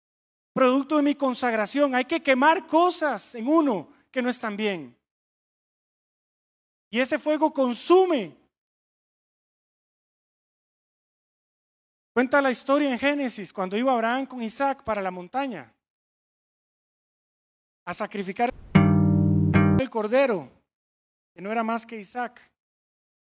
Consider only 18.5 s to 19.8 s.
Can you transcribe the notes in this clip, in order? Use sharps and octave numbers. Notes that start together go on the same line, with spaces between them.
G2 D#3 G3
G2 D#3 G3